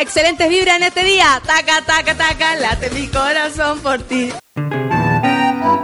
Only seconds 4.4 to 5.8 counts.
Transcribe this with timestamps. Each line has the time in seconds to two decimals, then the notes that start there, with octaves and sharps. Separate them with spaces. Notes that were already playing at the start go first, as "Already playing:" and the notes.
4.57 D3
4.71 C3 G#4
4.91 E2 A#2 D#3 F3 A5
5.23 B3 C#4 G5 A#5
5.61 G2 E4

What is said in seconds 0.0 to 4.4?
Excelentes vibras en este día. Taca, taca, taca. Late mi corazón por ti.